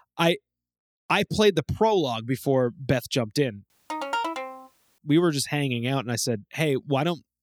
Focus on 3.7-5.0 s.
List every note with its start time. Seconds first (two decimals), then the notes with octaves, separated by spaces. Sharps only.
3.90 D#4
4.01 C#4
4.13 A#4
4.24 E4
4.36 C4